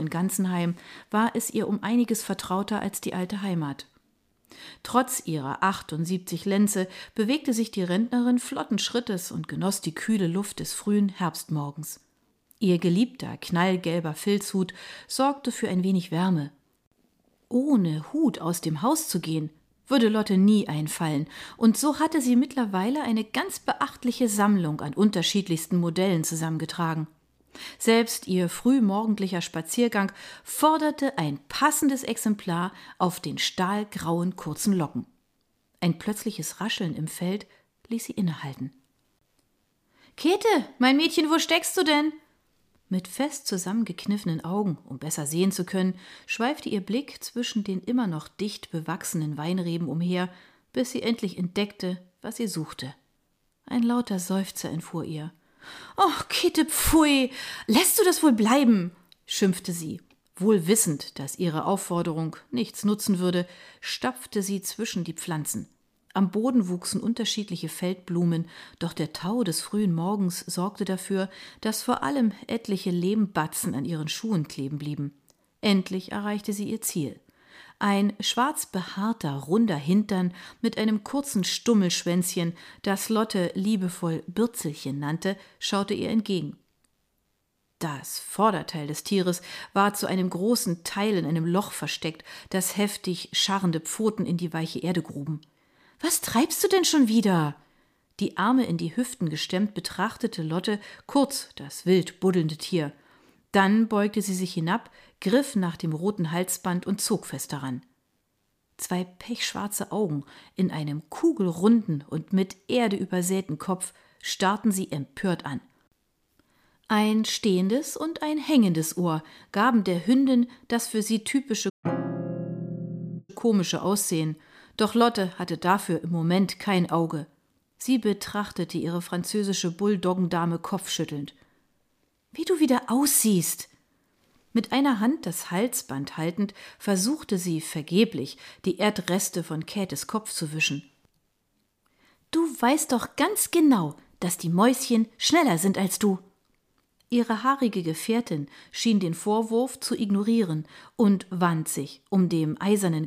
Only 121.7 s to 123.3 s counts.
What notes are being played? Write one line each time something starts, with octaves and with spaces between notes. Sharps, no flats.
B2 E3 F3 G3 C4 C#4